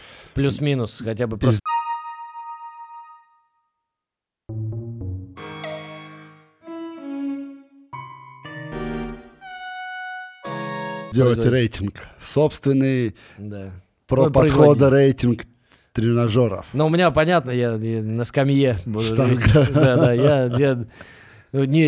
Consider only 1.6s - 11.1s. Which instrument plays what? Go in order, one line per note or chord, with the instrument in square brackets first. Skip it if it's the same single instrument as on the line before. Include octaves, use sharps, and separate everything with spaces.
[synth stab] A#5 D#6
[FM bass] A2
A#2
F#2
[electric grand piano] G#2 D#3 [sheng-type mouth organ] C#6
[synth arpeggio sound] D#5
[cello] E4
C#4
[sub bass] C3 [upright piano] B5 C6 C#7
[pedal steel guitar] D#3 D5
[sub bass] F1 [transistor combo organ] A#3 G4 [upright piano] B3 F#4
[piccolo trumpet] F#5
[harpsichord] C#3 E3 G#3 [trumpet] C#5 [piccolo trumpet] A#5